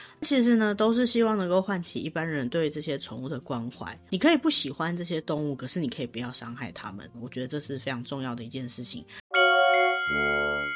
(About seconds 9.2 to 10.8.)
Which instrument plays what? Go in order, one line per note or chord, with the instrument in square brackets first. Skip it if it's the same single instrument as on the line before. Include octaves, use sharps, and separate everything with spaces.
[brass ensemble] F#4 C#5 F5 [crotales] F6 C#7 F#7
[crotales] C7
[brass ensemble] D2